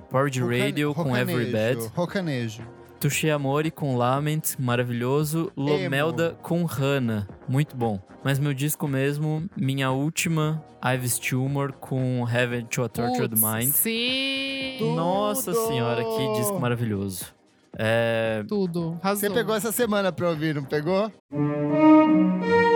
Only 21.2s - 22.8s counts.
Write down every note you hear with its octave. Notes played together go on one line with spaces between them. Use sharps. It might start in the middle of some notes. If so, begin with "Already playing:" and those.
D3
D#4
F#3
A#4